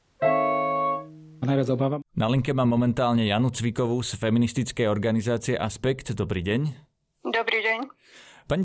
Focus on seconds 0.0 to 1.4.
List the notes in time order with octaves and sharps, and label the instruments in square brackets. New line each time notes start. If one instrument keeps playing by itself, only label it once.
[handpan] D#3 [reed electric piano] C4 A4 F5 [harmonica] C#5 [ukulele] E5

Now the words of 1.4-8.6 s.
najviac obávam. Na linke mám momentálne Janu Cvikovú z feministickej organizácie Aspekt. Dobrý deň. Dobrý deň. Pani